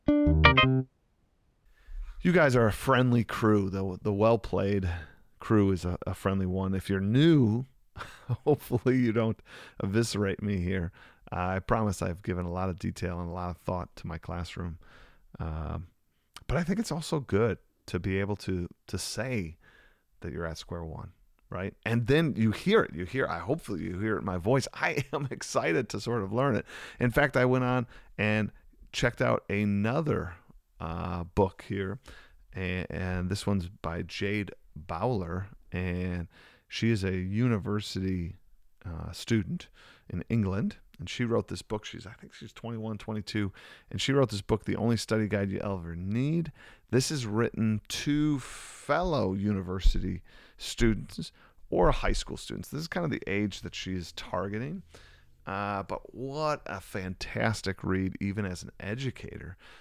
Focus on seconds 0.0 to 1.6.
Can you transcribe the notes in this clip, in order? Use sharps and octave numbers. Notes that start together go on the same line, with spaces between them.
D4
D#2
C3 A#4 D5
C5 D#5
C3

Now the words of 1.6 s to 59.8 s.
you guys are a friendly crew. The the well played crew is a, a, friendly one. If you're new, hopefully you don't eviscerate me here. Uh, I promise I've given a lot of detail and a lot of thought to my classroom. Um, but I think it's also good to be able to to say that you're at square one, right? And then you hear it. You hear. I hopefully you hear it in my voice. I am excited to sort of learn it. In fact, I went on and checked out another uh, book here, and, and this one's by Jade Bowler, and she is a university uh, student in England, and she wrote this book. She's, I think she's 21, 22, and she wrote this book, The Only Study Guide You Ever Need. This is written to fellow university students or high school students. This is kind of the age that she is targeting. Uh, but what a fantastic read, even as an educator,